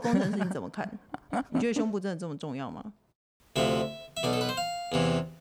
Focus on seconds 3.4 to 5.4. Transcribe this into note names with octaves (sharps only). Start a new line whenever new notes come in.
D2 C3 F3 E5
E5
B1 B2 D5
A4
B4
C5
F5
E2 C3 E3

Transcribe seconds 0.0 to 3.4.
工程师你怎么看？你觉得胸部真的这么重要吗？